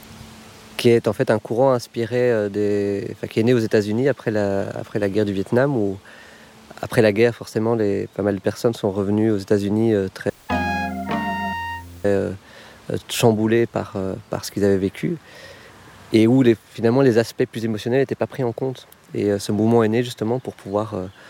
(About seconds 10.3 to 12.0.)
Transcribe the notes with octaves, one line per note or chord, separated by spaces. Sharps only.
F2 G3 B3 D#5 F5 G#5 A#5
D#3 A3 D4 A#5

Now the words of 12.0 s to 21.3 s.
euh, chamboulées par, par ce qu'ils avaient vécu, et où finalement les aspects plus émotionnels n'étaient pas pris en compte. Et ce mouvement est né justement pour pouvoir